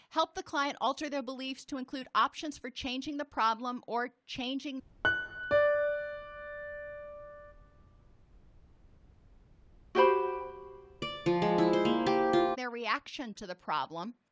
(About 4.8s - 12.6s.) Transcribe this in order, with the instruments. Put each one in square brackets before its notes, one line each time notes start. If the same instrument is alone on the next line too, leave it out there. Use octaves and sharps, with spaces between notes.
[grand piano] F#6
D5
[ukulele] F#4 G4 C5 B5
[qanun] D5
F3
G#3
E4
C5
A#3
G4
F4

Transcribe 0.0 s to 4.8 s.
Help the client alter their beliefs to include options for changing the problem or changing